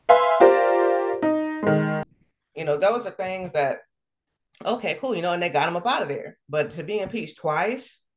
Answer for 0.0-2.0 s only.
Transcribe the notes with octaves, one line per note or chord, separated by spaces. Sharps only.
B4 E5 F5 G#5 C6
F4 G4 A#4 C5 D5
D#4
D#3 G#3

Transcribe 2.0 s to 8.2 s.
You know, those are things that okay, cool, you know, and they got him up out of there. But to be impeached twice